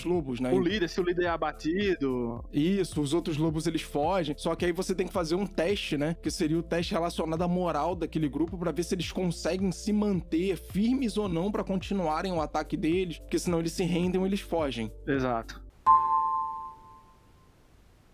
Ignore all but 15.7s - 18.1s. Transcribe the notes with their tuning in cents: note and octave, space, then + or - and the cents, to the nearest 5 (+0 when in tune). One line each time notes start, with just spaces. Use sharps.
A5 +15 C6 +0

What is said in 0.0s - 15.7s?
lobos, né? O líder, se o líder é abatido. Isso, os outros lobos eles fogem. Só que aí você tem que fazer um teste, né? Que seria o teste relacionado à moral daquele grupo para ver se eles conseguem se manter firmes ou não para continuarem o ataque deles, porque senão eles se rendem ou eles fogem. Exato.